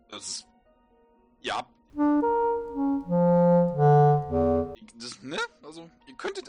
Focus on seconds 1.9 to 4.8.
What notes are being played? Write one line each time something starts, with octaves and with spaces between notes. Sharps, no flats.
D4
A#4
C#4
F3
D3
E2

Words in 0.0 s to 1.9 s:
das ist. Ja,